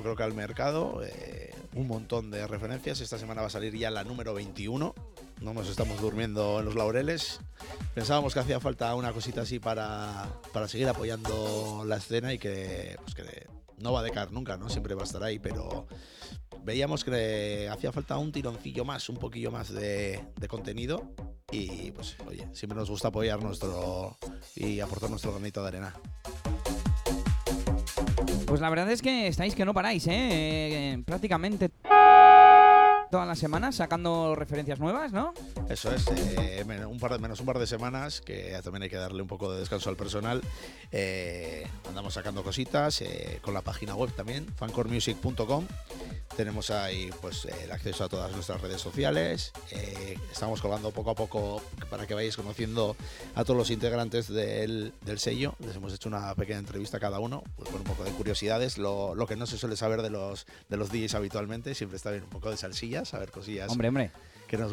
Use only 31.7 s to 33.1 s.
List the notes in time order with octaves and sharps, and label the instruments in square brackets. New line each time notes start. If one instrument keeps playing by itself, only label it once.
[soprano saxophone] G#4 [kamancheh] F#5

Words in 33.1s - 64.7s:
todas las semanas sacando referencias nuevas, ¿no? Eso es, eh, men- un par de, menos un par de semanas, que también hay que darle un poco de descanso al personal. Eh, andamos sacando cositas eh, con la página web también, fancoremusic.com. Tenemos ahí pues el acceso a todas nuestras redes sociales. Eh, estamos colgando poco a poco para que vayáis conociendo a todos los integrantes del, del sello. Les hemos hecho una pequeña entrevista a cada uno, pues con un poco de curiosidades, lo, lo que no se suele saber de los, de los DJs habitualmente. Siempre está bien un poco de salsillas, saber cosillas Hombre, hombre, que nos